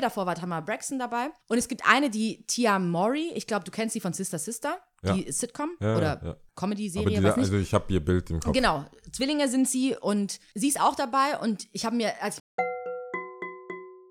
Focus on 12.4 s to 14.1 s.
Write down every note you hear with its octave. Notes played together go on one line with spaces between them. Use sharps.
B4 F#5
B4
F#4
F#4
F#4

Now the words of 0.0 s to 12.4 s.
Davor war Tamara Braxton dabei. Und es gibt eine, die Tia Mori. Ich glaube, du kennst sie von Sister Sister, die Sitcom Ja, oder ja. Comedy-Serie, also ich habe ihr Bild im Kopf. Genau, Zwillinge sind sie und sie ist auch dabei und ich habe mir, als ich